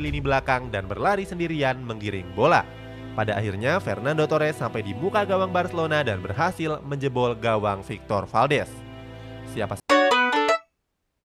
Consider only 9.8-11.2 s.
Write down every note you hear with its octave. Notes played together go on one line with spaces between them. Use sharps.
D4 F#4 C#5
B3 B4
D4 A4
E5